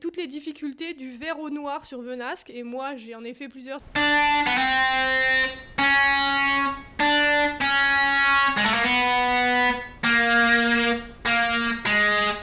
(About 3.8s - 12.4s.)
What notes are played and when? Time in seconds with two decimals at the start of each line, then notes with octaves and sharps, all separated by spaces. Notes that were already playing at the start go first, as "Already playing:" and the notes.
3.96 D4
4.47 B3
4.58 C4
5.79 C#4
7.00 D4
7.61 C#4
8.57 G#3
8.65 A3
8.74 A#3
8.83 B3
10.04 A#3
11.26 A#3
11.86 G#3